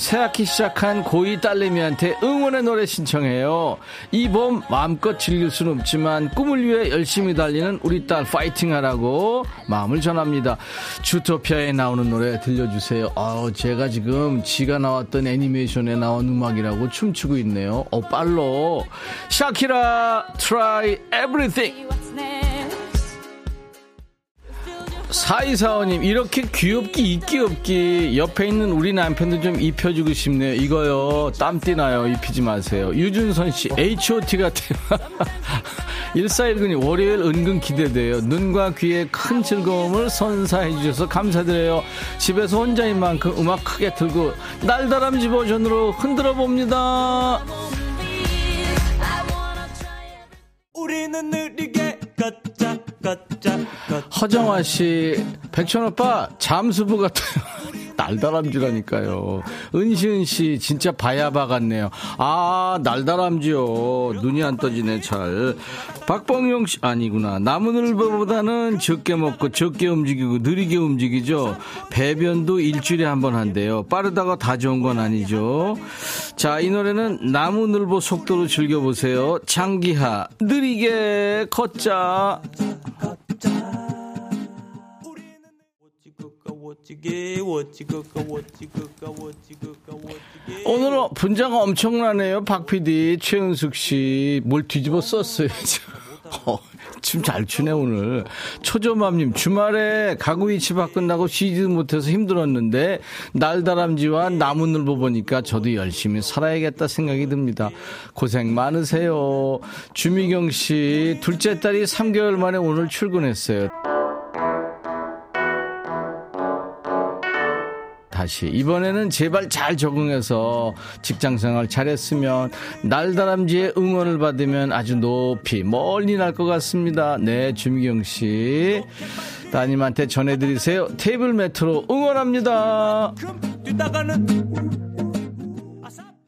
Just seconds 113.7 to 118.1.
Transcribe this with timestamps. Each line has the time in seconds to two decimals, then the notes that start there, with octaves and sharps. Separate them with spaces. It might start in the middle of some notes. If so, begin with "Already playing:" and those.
Already playing: E4
113.84 D2 D3
114.34 E2 E3
114.84 E2 E3
115.34 E2 E3 F#4
115.85 E2 E3
116.34 F#2 D3
116.85 F#2 D3
117.23 F#4
117.34 E2 D3 A4